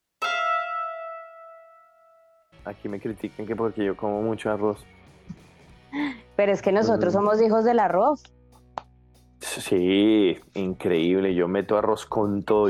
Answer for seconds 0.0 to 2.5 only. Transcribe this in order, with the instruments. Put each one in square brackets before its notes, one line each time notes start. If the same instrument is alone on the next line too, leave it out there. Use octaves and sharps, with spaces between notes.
[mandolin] E5 F5